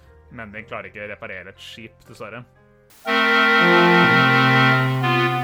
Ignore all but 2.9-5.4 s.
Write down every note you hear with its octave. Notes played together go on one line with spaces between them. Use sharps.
A3 C4 A#4
F3
C3
B3 F4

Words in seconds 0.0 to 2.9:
men den klarer ikke å reparere et skip, dessverre.